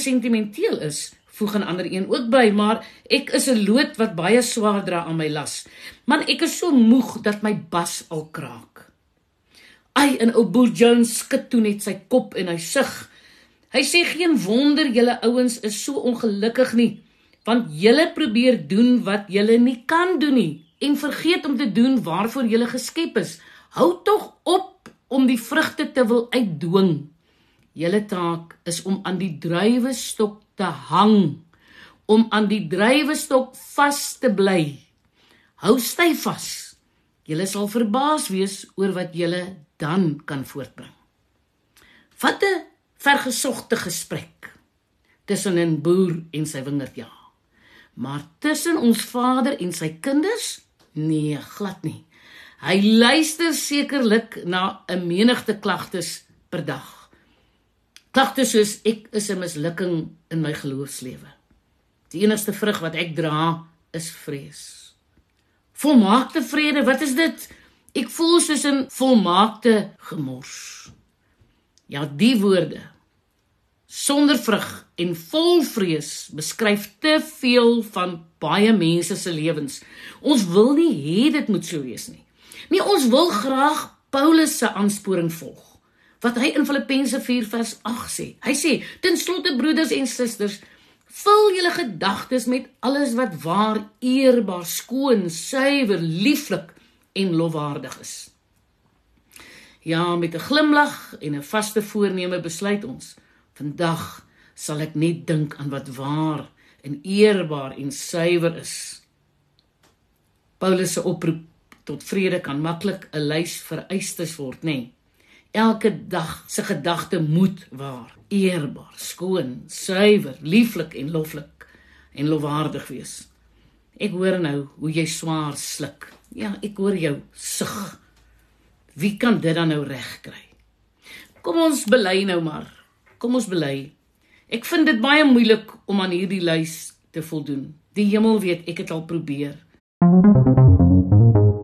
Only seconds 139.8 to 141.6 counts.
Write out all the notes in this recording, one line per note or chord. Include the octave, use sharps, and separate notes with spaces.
F3
F#3
G#3
C3
C3
C3
F#2
F2
F#2
G#2
A#2
G#2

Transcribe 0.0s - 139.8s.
sentimenteel is, voeg 'n ander een ook by, maar ek is 'n lood wat baie swaar dra aan my las. Man, ek is so moeg dat my bas al kraak. Ai, en ou Boer Jones skud toe net sy kop en hy sug. Hy sê geen wonder julle ouens is so ongelukkig nie, want julle probeer doen wat julle nie kan doen nie en vergeet om te doen waarvoor julle geskep is. Hou tog op om die vrugte te wil uitdwing. Julle taak is om aan die druiwestok te hang, om aan die druiwestok vas te bly. Hou styf vas. Julle sal verbaas wees oor wat julle dan kan voortbring. Wat 'n vergesogte gesprek tussen 'n boer en sy wingerdja. Maar tussen ons Vader en sy kinders? Nee, glad nie. Hy luister sekerlik na 'n menigte klagtes per dag. Klagte soos ek is 'n mislukking in my geloofslewe. Die enigste vrug wat ek dra is vrees. Volmaakte vrede, wat is dit? Ek voel soos 'n volmaakte gemors. Ja, die woorde sonder vrug en vol vrees beskryf te veel van baie mense se lewens. Ons wil nie hê dit moet so wees nie. Nee, ons wil graag Paulus se aansporing volg wat hy in Filippense 4 vers 8 sê. Hy sê: "Ten slotte broeders en susters, vul julle gedagtes met alles wat waar, eerbaar, skoon, suiwer, lieflik en lofwaardig is." Ja, met 'n glimlag en 'n vaste voorneme besluit ons: vandag sal ek net dink aan wat waar en eerbaar en suiwer is. Paulus se oproep tot vrede kan maklik 'n lys vereistes word, nê? Nee. Elke dag se gedagte moet waar, eerbaar, skoon, suiwer, lieflik en loflik en lofwaardig wees. Ek hoor nou hoe jy swaar sluk. Ja, ek hoor jou sug. Wie kan dit dan nou regkry? Kom ons bely nou maar. Kom ons bely. Ek vind dit baie moeilik om aan hierdie lys te voldoen. Die hemel weet ek het al probeer.